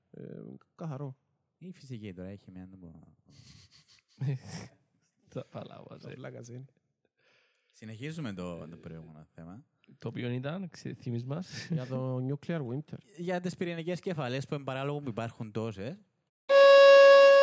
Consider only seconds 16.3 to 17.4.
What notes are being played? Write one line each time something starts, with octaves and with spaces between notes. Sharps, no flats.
C#5